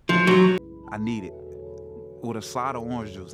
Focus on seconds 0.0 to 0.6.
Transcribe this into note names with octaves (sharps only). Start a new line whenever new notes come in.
F3
F#3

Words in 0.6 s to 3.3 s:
I need it. With a side of orange juice.